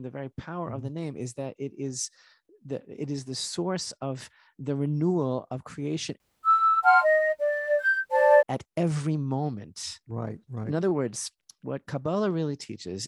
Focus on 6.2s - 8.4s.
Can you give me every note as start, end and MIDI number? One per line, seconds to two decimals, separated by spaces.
6.44 6.79 88
6.84 6.99 78
6.84 6.99 81
6.84 6.99 84
6.84 6.99 89
7.02 7.31 75
7.39 7.77 74
7.80 7.98 91
8.10 8.38 72
8.10 8.38 74
8.10 8.38 81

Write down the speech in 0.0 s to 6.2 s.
the very power mm-hmm. of the mm-hmm. name is that it is the it is the source of the renewal of creation